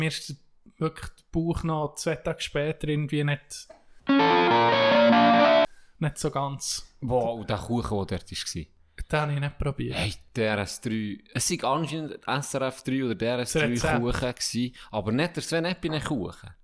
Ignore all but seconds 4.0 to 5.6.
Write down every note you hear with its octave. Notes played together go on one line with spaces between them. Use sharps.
C#4
A4
F4
A#2 A#4
A#2 C#5
A#3 D5
D4 F5
D4
D5
E5